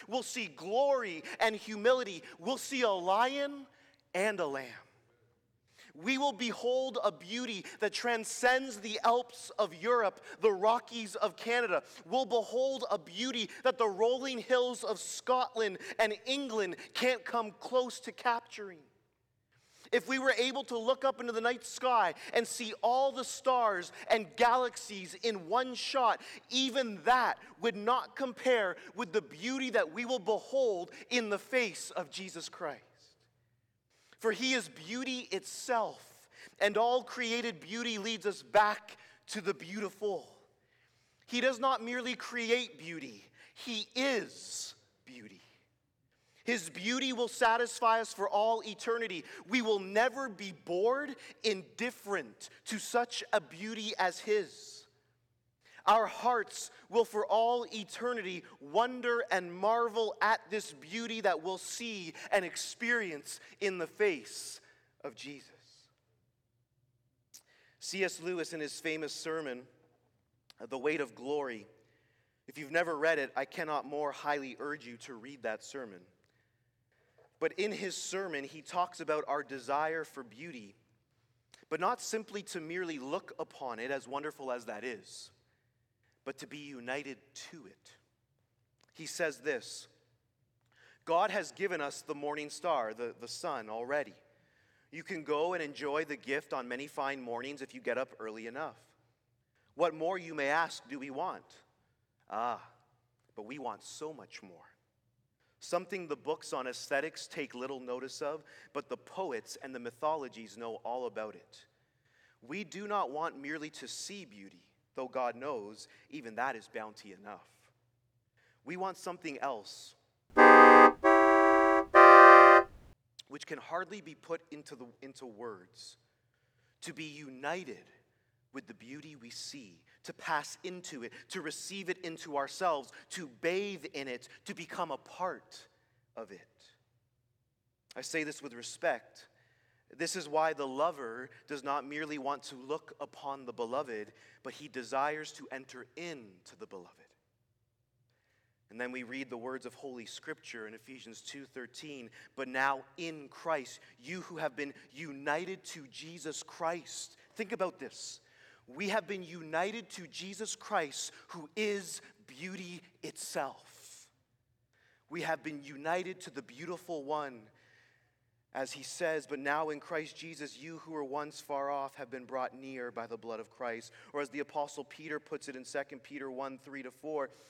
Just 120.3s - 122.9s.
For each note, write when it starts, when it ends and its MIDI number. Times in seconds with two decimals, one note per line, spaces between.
120.37 120.86 59
120.37 120.86 63
120.37 120.86 67
120.37 120.86 68
120.37 120.86 72
121.04 121.79 64
121.04 121.79 67
121.04 121.79 73
121.95 122.57 65
121.95 122.57 67
121.95 122.57 72
121.95 122.57 74
121.95 122.57 75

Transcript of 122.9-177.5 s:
which can hardly be put into, the, into words, to be united with the beauty we see, to pass into it, to receive it into ourselves, to bathe in it, to become a part of it. I say this with respect. This is why the lover does not merely want to look upon the beloved, but he desires to enter into the beloved. And then we read the words of Holy Scripture in Ephesians 2:13, but now in Christ, you who have been united to Jesus Christ. Think about this. We have been united to Jesus Christ, who is beauty itself. We have been united to the beautiful one as he says, But now in Christ Jesus, you who were once far off have been brought near by the blood of Christ. Or as the Apostle Peter puts it in 2 Peter 1 3 to 4,